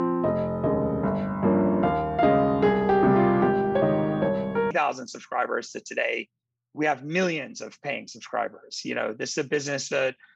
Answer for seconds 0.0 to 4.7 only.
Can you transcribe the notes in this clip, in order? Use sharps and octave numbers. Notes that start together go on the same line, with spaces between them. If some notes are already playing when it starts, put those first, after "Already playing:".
Already playing: F3 C4
F1 D#5
D#2 C#3 G#3 D#5
G1
G2 F3 A#3 C#4
D#2 F5
F5
C#3 G#3 D#5
C2 G#4
G4
C3 G3
F4
G#1 G4
C#5
G#2 D#3 D#5
C2 C#5
A#4